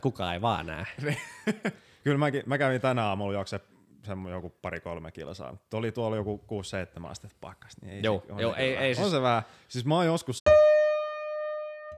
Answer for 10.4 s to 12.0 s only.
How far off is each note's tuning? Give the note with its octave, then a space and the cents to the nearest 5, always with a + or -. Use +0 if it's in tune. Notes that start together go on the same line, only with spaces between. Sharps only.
D#5 -45